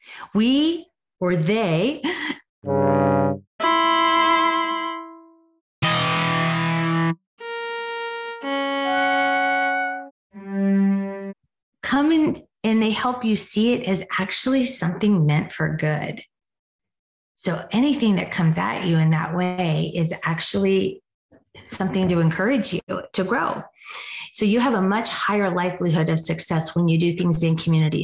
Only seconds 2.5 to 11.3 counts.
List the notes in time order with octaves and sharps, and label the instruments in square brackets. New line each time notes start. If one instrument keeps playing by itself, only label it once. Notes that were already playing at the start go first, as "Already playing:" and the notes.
[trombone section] G2 C#3
[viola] E4 C6
[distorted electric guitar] E3 D#5
[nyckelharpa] A#4
C#4
[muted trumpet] F#5
[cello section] G3